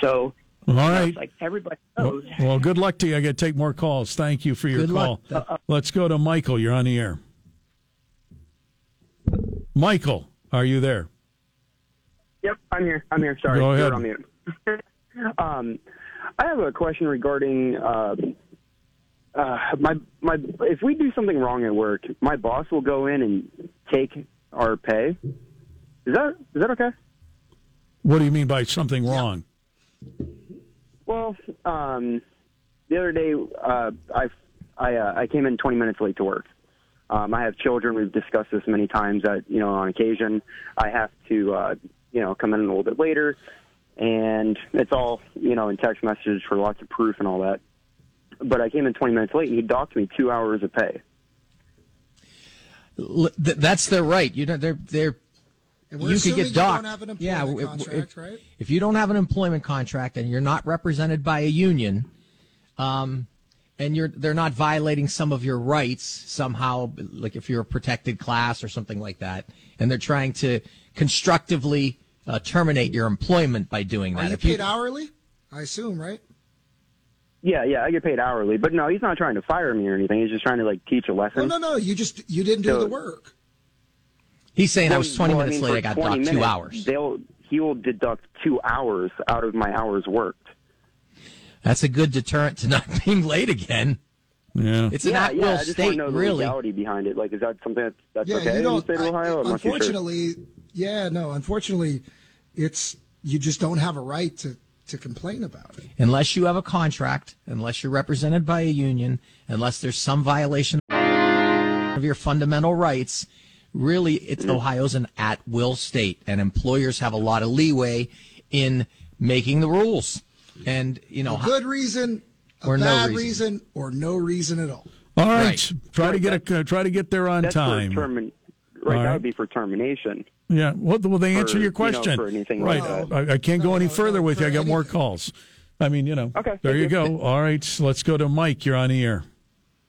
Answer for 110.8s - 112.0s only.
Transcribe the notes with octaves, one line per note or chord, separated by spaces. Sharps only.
G#2 C3 D4 F4 D#5 G5 A#5